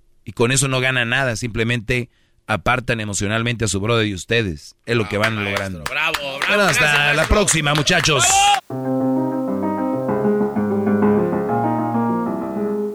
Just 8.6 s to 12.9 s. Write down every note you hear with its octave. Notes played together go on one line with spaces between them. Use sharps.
C3
C4
C3
D#4
C4
G2
D#4
C4
C3
C#2
G#3
C#2
G#2
G3
G#2
C#2
F3
C#2
A#2
D#4
A#2
A#3
F3
C2
C2
G#3